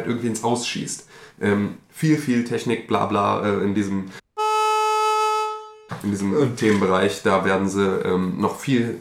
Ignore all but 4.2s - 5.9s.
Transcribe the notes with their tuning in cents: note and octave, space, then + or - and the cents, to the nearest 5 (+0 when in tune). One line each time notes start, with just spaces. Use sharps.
A4 -35